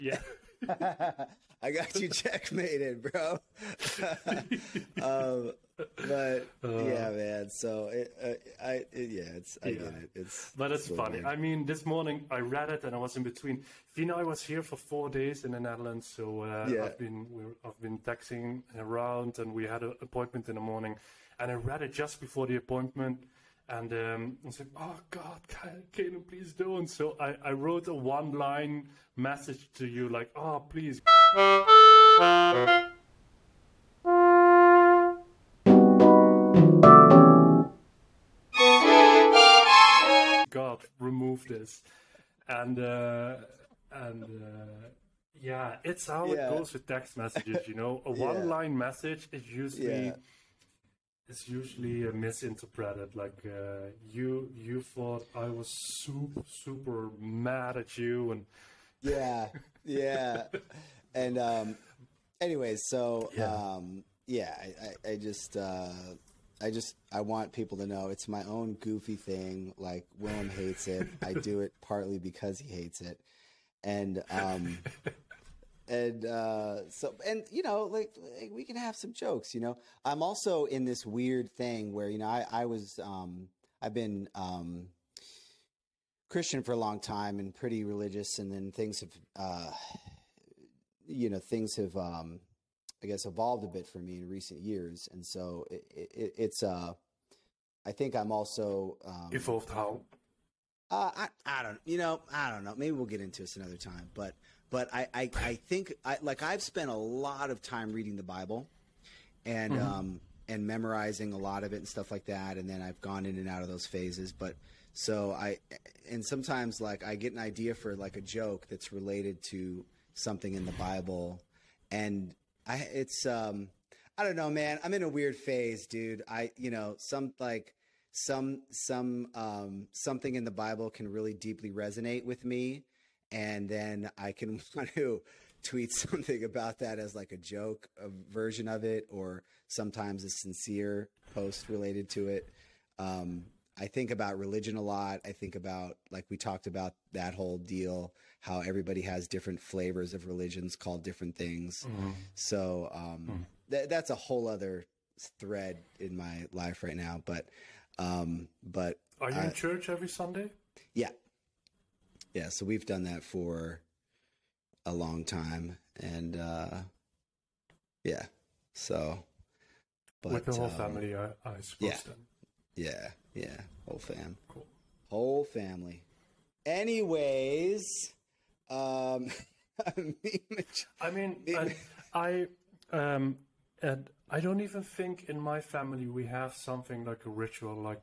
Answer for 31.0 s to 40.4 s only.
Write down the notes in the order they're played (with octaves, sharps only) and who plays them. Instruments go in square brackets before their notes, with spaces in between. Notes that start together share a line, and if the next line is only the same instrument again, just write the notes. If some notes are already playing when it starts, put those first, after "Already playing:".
[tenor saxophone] E5
G3
A4
F3
B2
F4
[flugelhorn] F4
[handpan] G3 B3 C4 D#4 F#4
D#4 F#4 B4
D#3 F3 F#3
C3 A3 F#4 D5 E5
E3 B3 C#4 G4 C#5
[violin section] B3 A5 C#6 D#6
D4 E4 G#4 A4 B4
A#4 F5 G5 D6 F6
G#5 A5 C6 C#6 E6
D#4 C#5 G#5